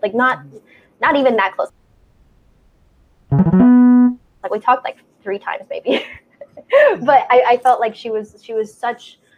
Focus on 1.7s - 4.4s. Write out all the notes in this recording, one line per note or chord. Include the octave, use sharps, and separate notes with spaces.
C#3
F#3
E3
F#3
B3